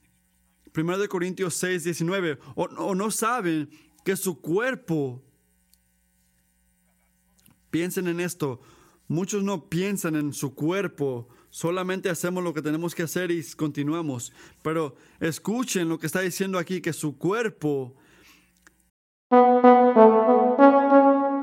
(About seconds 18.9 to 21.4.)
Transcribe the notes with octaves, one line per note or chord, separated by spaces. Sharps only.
B3
B3
A3
B3
C#4
C#4